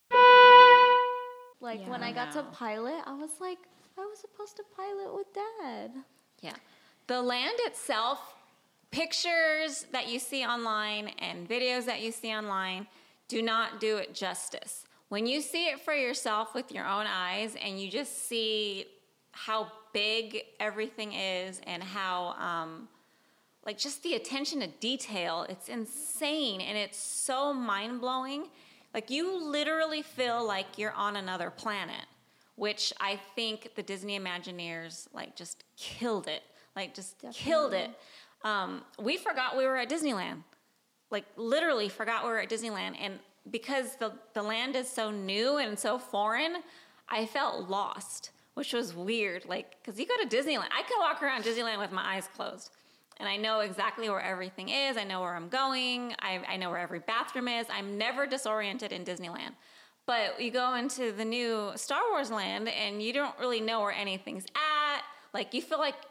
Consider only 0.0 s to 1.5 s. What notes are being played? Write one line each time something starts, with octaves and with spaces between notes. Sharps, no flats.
B4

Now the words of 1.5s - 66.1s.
Like when I got to pilot, I was like, I was supposed to pilot with dad. Yeah. The land itself, pictures that you see online and videos that you see online do not do it justice. When you see it for yourself with your own eyes and you just see how big everything is and how, um, like, just the attention to detail, it's insane and it's so mind blowing. Like, you literally feel like you're on another planet which I think the Disney Imagineers like just killed it. Like just killed it. Um, we forgot we were at Disneyland. Like literally forgot we were at Disneyland, and because the the land is so new and so foreign, I felt lost, which was weird. Like because you go to Disneyland, I can walk around Disneyland with my eyes closed. And I know exactly where everything is. I know where I'm going. I, I know where every bathroom is. I'm never disoriented in Disneyland. But you go into the new Star Wars land and you don't really know where anything's at. Like you feel like